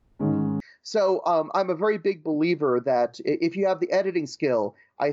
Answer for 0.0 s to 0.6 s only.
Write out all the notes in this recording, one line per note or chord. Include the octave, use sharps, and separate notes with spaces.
G#2 D#3 G#3 C#4